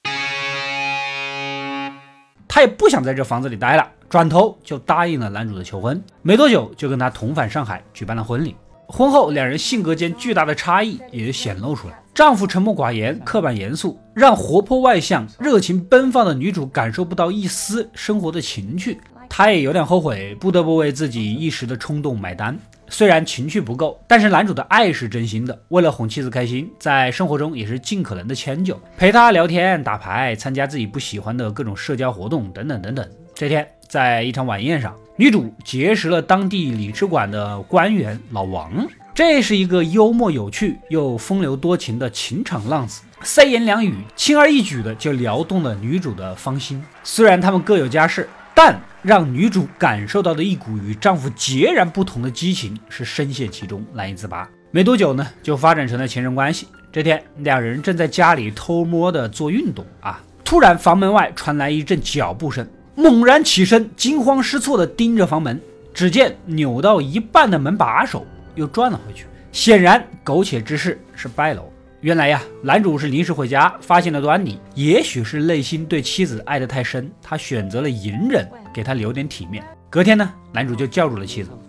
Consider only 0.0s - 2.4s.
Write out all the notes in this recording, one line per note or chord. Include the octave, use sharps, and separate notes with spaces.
C#4 G#4